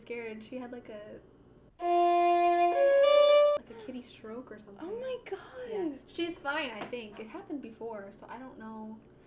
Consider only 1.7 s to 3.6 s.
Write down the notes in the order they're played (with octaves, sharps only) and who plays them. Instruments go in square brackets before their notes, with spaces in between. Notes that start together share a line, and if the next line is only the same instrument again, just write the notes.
[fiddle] F4
C#5
D5